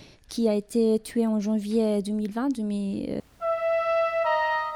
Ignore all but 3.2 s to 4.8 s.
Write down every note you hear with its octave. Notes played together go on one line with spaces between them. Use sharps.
E5
D#5 A#5